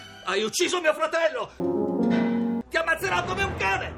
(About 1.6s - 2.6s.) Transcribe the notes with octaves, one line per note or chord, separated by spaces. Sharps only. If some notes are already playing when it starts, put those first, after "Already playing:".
Already playing: F#2 F3 C4
G#3
A#3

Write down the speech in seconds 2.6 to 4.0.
Ti ammazzerà come un cane!